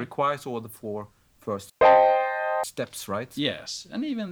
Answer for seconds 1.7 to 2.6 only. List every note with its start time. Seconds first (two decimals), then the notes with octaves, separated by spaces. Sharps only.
1.81 C5 D#5 G5 A5